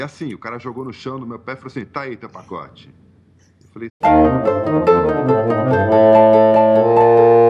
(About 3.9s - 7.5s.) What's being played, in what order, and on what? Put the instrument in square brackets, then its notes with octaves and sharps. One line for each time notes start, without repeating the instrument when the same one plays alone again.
[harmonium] D#2 D#3 [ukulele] A#4 F5 A5
[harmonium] C3 [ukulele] D#4
[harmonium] A2
[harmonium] G2 [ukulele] A4 C5
[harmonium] A2
[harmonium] D#2 D#3 [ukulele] D#4
[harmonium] F2 F3
[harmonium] F2 F3 [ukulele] A4 C5
[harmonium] D#2 D#3
[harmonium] D2 D3 [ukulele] D#4
[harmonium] C3
[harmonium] A2 [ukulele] A4 C5
[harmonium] A#2
[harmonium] A2 [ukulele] D#4
[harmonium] C3
[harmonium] G2 [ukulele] A4 C5
[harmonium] A2
[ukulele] A4
D5 A5
A4
D5 A5
[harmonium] A#2 [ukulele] A4
[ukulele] D5 A5
A4